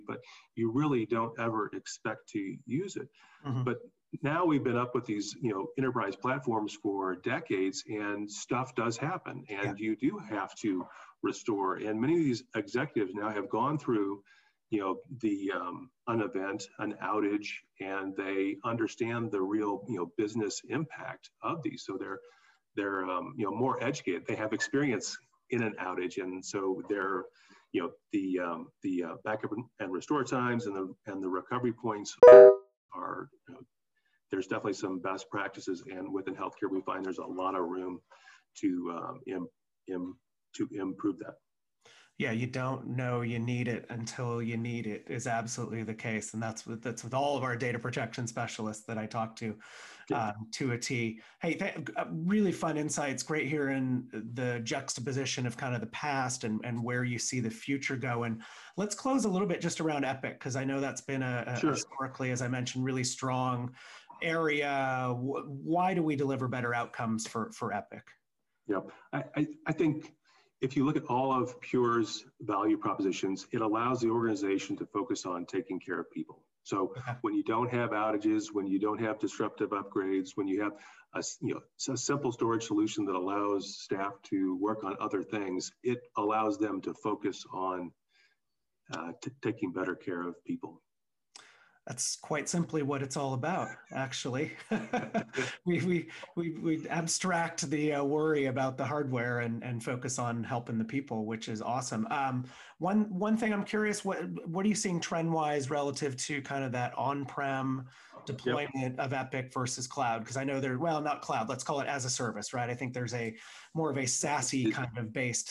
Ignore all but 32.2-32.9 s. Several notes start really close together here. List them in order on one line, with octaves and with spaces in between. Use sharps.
B4 D#5 G4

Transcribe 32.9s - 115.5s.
are you know, there's definitely some best practices, and within healthcare, we find there's a lot of room to um, Im, Im, to improve that. Yeah, you don't know you need it until you need it is absolutely the case, and that's with that's with all of our data protection specialists that I talk to, yeah. um, to a T. Hey, th- uh, really fun insights. Great hearing the juxtaposition of kind of the past and and where you see the future going. Let's close a little bit just around Epic because I know that's been a, a sure. historically, as I mentioned, really strong area? Why do we deliver better outcomes for, for Epic? Yeah, I, I, I think if you look at all of Pure's value propositions, it allows the organization to focus on taking care of people. So when you don't have outages, when you don't have disruptive upgrades, when you have a, you know, a simple storage solution that allows staff to work on other things, it allows them to focus on uh, t- taking better care of people that's quite simply what it's all about actually. We, we, we, we abstract the uh, worry about the hardware and, and focus on helping the people which is awesome. Um, one, one thing i'm curious what, what are you seeing trend wise relative to kind of that on-prem deployment yep. of epic versus cloud? Because i know they're well not cloud let's call it as a service right? I think there's a more of a SASE kind of based